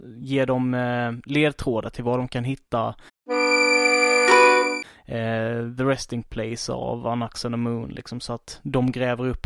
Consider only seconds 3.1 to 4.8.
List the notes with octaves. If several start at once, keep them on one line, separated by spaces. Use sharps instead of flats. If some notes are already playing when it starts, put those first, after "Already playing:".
B3 D4 D7
F#4 A#4 B4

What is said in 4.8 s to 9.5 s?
eh, the resting place av Anax and the Moon liksom så att de gräver upp